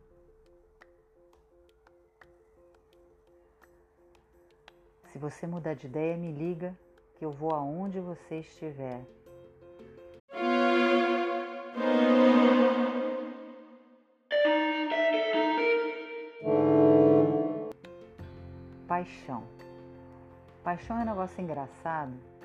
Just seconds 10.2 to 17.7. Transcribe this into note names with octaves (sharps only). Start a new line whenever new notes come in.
B3 F4 C#5
A#3 B3 C#4 D#4 C5
D5
D#4
E5
A4
D#4
A#4
G#2 D3 E3 A3